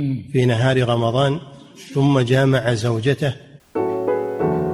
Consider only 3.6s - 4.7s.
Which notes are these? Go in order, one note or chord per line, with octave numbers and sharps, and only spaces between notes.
A2 F#3 C#4 E4 F#4 A4
G#4 B4
F#1 E2 D3 F#3 F#4 A4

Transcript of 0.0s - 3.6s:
في نهار رمضان ثم جامع زوجته